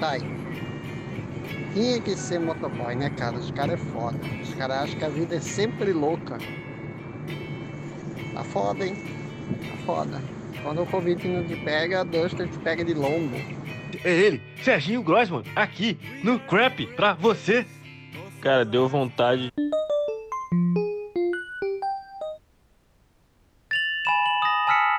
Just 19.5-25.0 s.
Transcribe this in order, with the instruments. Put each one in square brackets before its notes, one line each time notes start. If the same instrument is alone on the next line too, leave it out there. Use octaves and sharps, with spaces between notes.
[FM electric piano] D4
D#5
D5
A4
C6
F3
G#4
F4
F#6
G4
G5
D#5
[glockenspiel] A6 F7 F#7
G#5 B5 E7
F#7
D#6 A#6
G#5 A5 E6 F6 B6 C#7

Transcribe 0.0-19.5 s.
Tá aí. Tinha que ser motoboy, né, cara? Os caras é foda. Os caras acham que a vida é sempre louca. Tá foda, hein? Tá foda. Quando o Covid não te pega, a Duster te pega de lombo. É ele, Serginho Grossman, aqui no Crap pra você. Cara, deu vontade